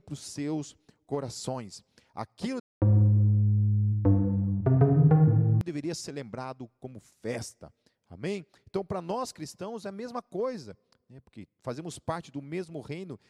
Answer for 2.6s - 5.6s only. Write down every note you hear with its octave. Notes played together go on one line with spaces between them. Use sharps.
G#2
G2
C3
C#3
D#3
D#3
A2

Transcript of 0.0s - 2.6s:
para os seus corações. Aquilo